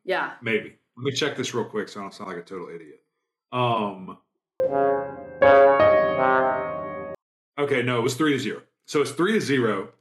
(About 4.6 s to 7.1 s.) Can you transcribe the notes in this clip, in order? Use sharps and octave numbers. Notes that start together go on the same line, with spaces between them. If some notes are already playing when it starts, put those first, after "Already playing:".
Already playing: C5
C#3
C#3 C#5
D#5
C3